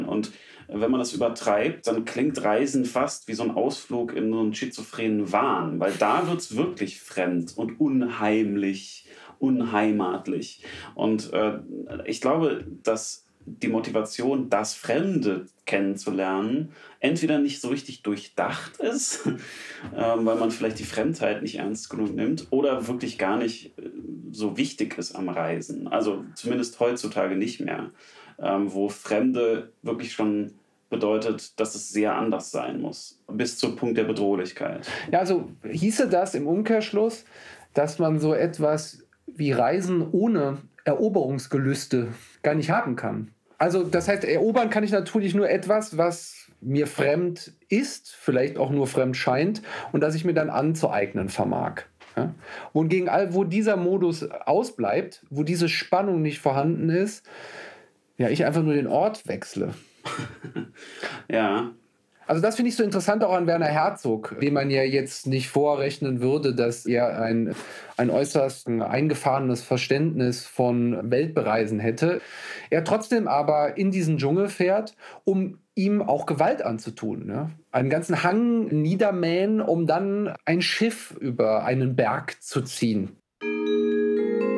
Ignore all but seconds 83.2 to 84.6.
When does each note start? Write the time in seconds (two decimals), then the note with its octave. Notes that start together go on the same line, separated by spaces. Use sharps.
83.41 A#3 D#4 G#4
83.67 G#4
83.92 G#4
84.17 G#3 F4 A#4
84.41 C4 C5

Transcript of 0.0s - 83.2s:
Und wenn man das übertreibt, dann klingt Reisen fast wie so ein Ausflug in so einen schizophrenen Wahn, weil da wird es wirklich fremd und unheimlich, unheimatlich. Und äh, ich glaube, dass die Motivation, das Fremde kennenzulernen, entweder nicht so richtig durchdacht ist, ähm, weil man vielleicht die Fremdheit nicht ernst genug nimmt, oder wirklich gar nicht äh, so wichtig ist am Reisen. Also zumindest heutzutage nicht mehr, ähm, wo Fremde wirklich schon bedeutet, dass es sehr anders sein muss, bis zum Punkt der Bedrohlichkeit. Ja, also hieße das im Umkehrschluss, dass man so etwas wie Reisen ohne Eroberungsgelüste gar nicht haben kann. Also das heißt, erobern kann ich natürlich nur etwas, was mir fremd ist, vielleicht auch nur fremd scheint und das ich mir dann anzueignen vermag. Ja? Wohingegen, all- wo dieser Modus ausbleibt, wo diese Spannung nicht vorhanden ist, ja, ich einfach nur den Ort wechsle. Ja, Also das finde ich so interessant auch an Werner Herzog, dem man ja jetzt nicht vorrechnen würde, dass er ein, ein äußerst eingefahrenes Verständnis von Weltbereisen hätte. Er trotzdem aber in diesen Dschungel fährt, um ihm auch Gewalt anzutun. Ne? Einen ganzen Hang niedermähen, um dann ein Schiff über einen Berg zu ziehen.